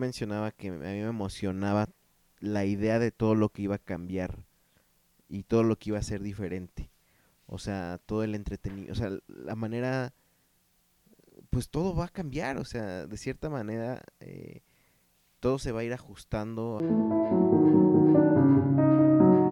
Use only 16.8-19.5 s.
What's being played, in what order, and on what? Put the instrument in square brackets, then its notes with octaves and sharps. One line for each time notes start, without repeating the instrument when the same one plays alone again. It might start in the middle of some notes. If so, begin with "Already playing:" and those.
Already playing: [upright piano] E3
A3
E4
F#3
D#3
F#3
D#3
D4
C#3
C#3
D#4
D#4
F#3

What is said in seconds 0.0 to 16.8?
mencionaba que a mí me emocionaba la idea de todo lo que iba a cambiar y todo lo que iba a ser diferente. O sea, todo el entretenimiento, o sea, la manera, pues todo va a cambiar, o sea, de cierta manera, eh, todo se va a ir ajustando